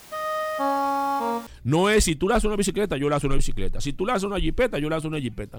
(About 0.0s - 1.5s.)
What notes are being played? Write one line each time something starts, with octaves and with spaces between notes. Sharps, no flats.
D#5
C#4
A#3